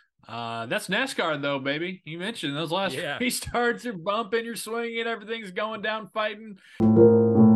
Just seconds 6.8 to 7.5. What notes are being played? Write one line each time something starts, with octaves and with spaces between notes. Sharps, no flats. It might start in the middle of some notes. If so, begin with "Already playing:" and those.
Already playing: A2 F3
F3 A#4
A2